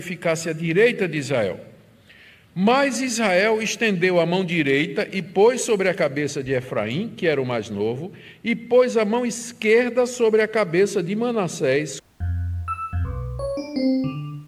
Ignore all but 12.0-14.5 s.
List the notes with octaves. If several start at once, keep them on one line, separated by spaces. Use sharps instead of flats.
F2
E6
F2
B1
C#5
D4
C4
D3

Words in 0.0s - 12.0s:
ficasse à direita de Israel. Mas Israel estendeu a mão direita e pôs sobre a cabeça de Efraim, que era o mais novo, e pôs a mão esquerda sobre a cabeça de Manassés,